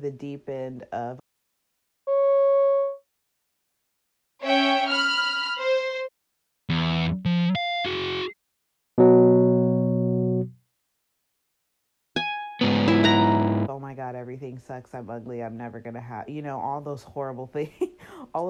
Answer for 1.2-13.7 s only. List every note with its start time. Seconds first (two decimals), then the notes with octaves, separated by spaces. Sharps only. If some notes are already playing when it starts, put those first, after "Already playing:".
2.08 C#5
4.42 C#4 C#5 E5 G5
4.89 B5 F6
5.58 C5
6.70 E2
7.25 F3
7.55 F5
7.86 F#4 G#4
8.98 B2 F#3
12.16 G#5
12.61 G#2 B3
12.88 E4
13.04 F#5 A#5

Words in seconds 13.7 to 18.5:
oh my God, everything sucks. I'm ugly. I'm never going to have, you know, all those horrible things, all